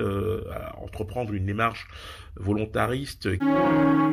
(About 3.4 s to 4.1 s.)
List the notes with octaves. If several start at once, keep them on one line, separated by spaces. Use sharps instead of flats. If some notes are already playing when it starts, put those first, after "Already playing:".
Already playing: D#3 C#4
F3
D#3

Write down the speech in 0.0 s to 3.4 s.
euh, entreprendre une démarche volontariste